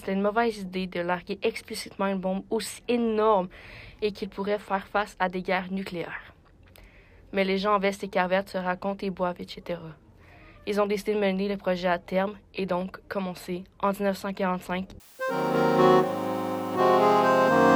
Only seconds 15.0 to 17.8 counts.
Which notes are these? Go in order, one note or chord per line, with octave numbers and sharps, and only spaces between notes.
C5
D#2 D#3 F#3 C4 A#4
A#4
F#4
G#2 F#3 C4
C3 F3 G#3 C4 F#4
G#4
C5
F#2 D#3 A#3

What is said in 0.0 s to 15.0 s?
c'était une mauvaise idée de larguer explicitement une bombe aussi énorme et qu'il pourrait faire face à des guerres nucléaires. Mais les gens en veste et carvette se racontent et boivent, etc. Ils ont décidé de mener le projet à terme et donc, comme on sait, en 1945,